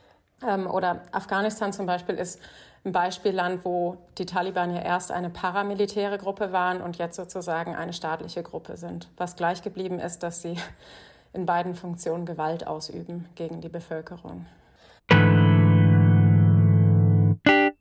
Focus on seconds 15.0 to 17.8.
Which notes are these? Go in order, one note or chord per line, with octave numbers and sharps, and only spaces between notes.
G#2 D3 E3 A3 B4
D4 G4